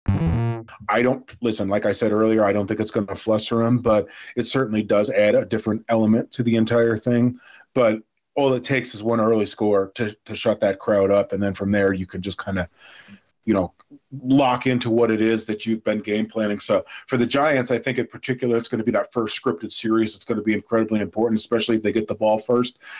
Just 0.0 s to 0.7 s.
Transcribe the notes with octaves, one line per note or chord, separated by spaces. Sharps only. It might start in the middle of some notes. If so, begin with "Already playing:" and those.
G2
D3
E3
E2
A#2